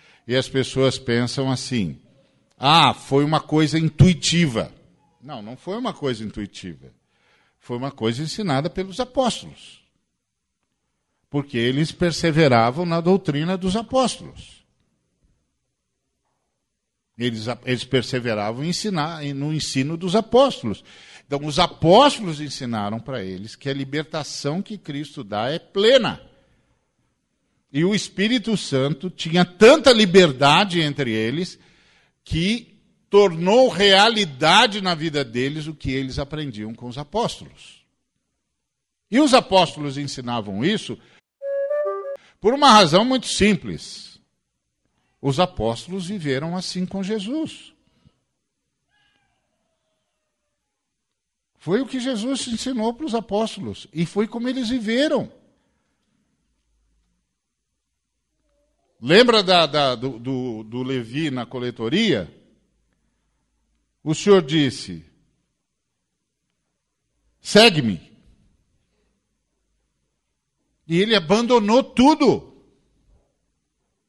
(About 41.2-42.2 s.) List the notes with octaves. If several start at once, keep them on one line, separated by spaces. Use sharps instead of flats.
C#5
D5
G4
C#5